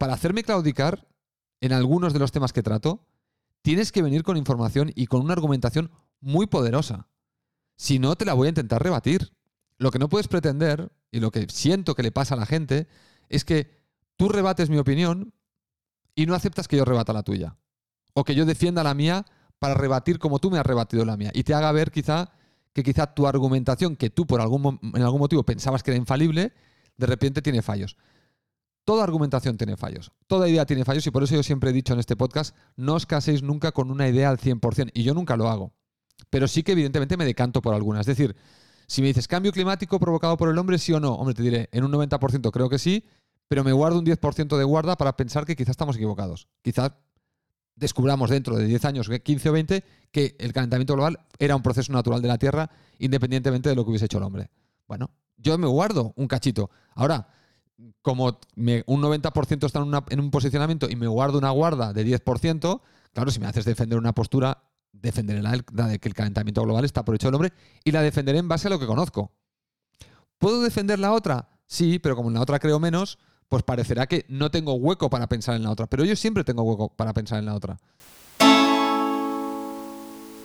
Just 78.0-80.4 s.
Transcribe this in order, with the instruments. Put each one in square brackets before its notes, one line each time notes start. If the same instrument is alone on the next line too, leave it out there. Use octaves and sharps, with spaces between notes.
[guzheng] A3 C#4 E4 A4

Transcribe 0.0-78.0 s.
Para hacerme claudicar en algunos de los temas que trato, tienes que venir con información y con una argumentación muy poderosa. Si no, te la voy a intentar rebatir lo que no puedes pretender, y lo que siento que le pasa a la gente, es que tú rebates mi opinión y no aceptas que yo rebata la tuya. O que yo defienda la mía para rebatir como tú me has rebatido la mía. Y te haga ver quizá que quizá tu argumentación, que tú por algún, en algún motivo pensabas que era infalible, de repente tiene fallos. Toda argumentación tiene fallos, toda idea tiene fallos y por eso yo siempre he dicho en este podcast, no os caséis nunca con una idea al 100% y yo nunca lo hago. Pero sí que evidentemente me decanto por algunas. Es decir, si me dices cambio climático provocado por el hombre, sí o no, hombre, te diré, en un 90% creo que sí, pero me guardo un 10% de guarda para pensar que quizás estamos equivocados. Quizás descubramos dentro de 10 años, 15 o 20, que el calentamiento global era un proceso natural de la Tierra, independientemente de lo que hubiese hecho el hombre. Bueno, yo me guardo un cachito. Ahora, como un 90% está en, un posicionamiento y me guardo una guarda de 10%, claro, si me haces defender una postura defenderé la, de que el calentamiento global está por hecho del hombre y la defenderé en base a lo que conozco. ¿Puedo defender la otra? Sí, pero como en la otra creo menos, pues parecerá que no tengo hueco para pensar en la otra. Pero yo siempre tengo hueco para pensar en la otra.